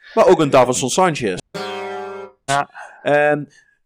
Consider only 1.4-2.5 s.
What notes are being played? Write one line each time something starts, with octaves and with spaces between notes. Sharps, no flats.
G#2 G3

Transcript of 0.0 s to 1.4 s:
maar ook een Davinson Sanchez.